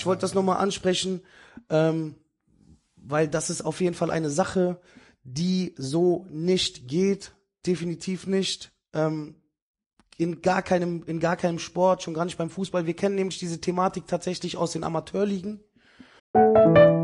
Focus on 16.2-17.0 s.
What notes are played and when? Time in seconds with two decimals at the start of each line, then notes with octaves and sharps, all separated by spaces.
16.35 A3 F#5
16.55 E5
16.65 E3
16.76 D5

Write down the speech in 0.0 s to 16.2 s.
ich wollte das nochmal ansprechen, ähm, weil das ist auf jeden Fall eine Sache, die so nicht geht, definitiv nicht. Ähm, in gar keinem, in gar keinem Sport, schon gar nicht beim Fußball. Wir kennen nämlich diese Thematik tatsächlich aus den Amateurligen.